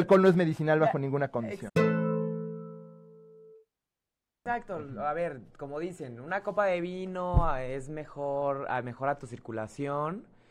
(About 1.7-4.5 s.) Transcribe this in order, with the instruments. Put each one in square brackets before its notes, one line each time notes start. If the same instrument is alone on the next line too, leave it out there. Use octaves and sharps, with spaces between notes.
[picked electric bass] E3 A3 [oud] A4 B4 C5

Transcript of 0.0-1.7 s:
alcohol no es medicinal bajo ninguna condición.